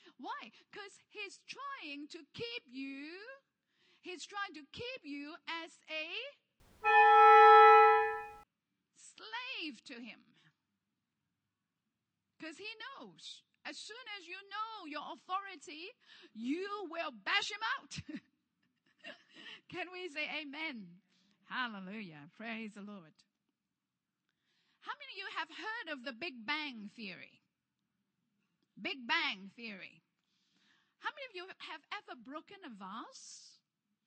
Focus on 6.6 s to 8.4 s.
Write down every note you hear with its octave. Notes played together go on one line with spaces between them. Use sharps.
A4 G#5 B5